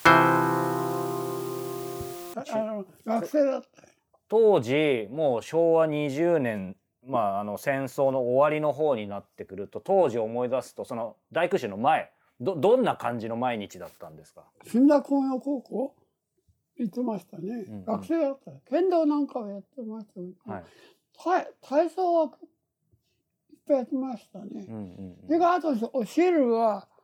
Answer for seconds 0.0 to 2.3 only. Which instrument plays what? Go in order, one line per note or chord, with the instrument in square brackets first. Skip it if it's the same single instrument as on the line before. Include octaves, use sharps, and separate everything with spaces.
[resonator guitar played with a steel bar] C3 [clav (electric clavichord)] E3 C5 [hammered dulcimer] F3